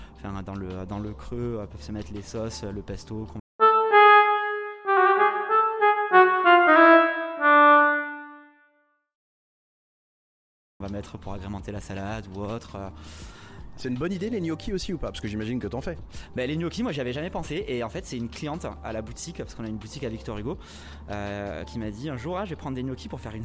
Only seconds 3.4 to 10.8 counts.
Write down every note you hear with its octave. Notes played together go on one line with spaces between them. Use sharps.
A4
G#4
G4
F#4
G4
G#4
A4
G#4
F#4
F4
D#4
E4
D4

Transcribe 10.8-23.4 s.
va mettre pour agrémenter la salade ou autre. C'est une bonne idée les gnocchis aussi ou pas? Parce que j'imagine que t'en fais. Ben, les gnocchis, moi, j'y avais jamais pensé. Et en fait, c'est une cliente à la boutique, parce qu'on a une boutique à Victor Hugo, euh, qui m'a dit un jour, ah, je vais prendre des gnocchis pour faire une